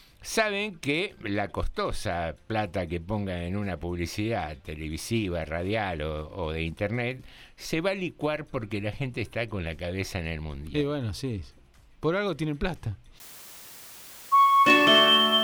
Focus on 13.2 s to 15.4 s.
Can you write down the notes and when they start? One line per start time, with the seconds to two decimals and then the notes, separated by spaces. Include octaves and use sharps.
14.32 C#6
14.66 D4 F#4 C#6 E7
14.87 A3 G7